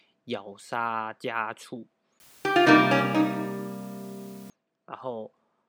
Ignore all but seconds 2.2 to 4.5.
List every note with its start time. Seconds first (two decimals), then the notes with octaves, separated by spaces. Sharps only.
2.45 G4
2.56 F4
2.66 C3 G3 A#3 D#4
2.91 C#4
3.14 D#4